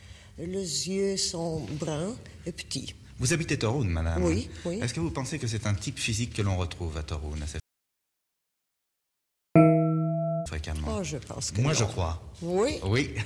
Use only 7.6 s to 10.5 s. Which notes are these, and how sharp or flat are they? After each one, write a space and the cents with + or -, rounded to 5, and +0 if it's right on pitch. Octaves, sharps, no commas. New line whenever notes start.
D#3 +45 E5 +25